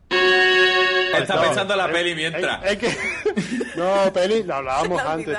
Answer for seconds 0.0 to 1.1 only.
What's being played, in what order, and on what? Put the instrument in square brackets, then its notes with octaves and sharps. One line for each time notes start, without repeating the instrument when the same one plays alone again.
[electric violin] F#4 C#5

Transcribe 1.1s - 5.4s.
Está no. pensando la Es- peli mientras. Es, es que. No, peli, lo hablábamos antes,